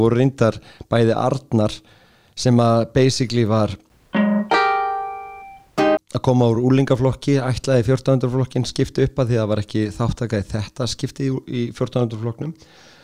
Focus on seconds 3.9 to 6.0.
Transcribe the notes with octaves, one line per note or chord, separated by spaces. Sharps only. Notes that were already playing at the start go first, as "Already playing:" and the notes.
F#3 G#3
G4 G#4 A#4 G5
G#3 D#4 G4